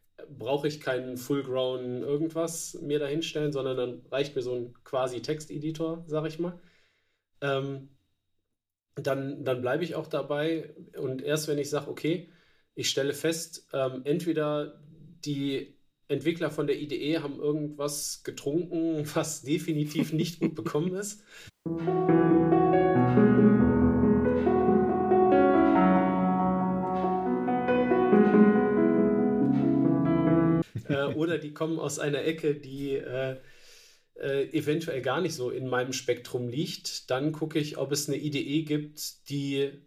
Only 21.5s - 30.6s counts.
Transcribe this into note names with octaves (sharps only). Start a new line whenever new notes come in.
E3
F#4
E3
E3
F#4
C#5
B2
G#3
G#3
E2
E2
G#3
B4
F#4
G#3
F#4
F#4
C#4
E4
F#3
F#3
F#3
F#3
F#3
F#3
F#4
B3
B3
B4
F#4
G#3
G#3
B3
E4
G#3
B3
C#3
E4
E3
E4
E3